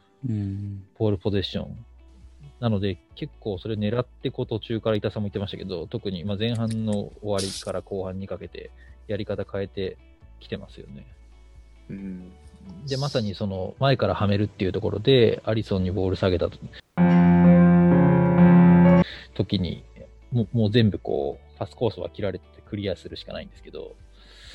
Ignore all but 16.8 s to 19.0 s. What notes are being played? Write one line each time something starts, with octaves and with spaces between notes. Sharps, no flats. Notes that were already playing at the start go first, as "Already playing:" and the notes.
F2
F3
C#3
F2
C#5